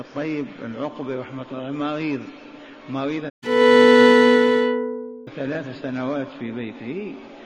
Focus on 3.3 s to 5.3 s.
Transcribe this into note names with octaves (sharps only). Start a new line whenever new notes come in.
B3 A4 B4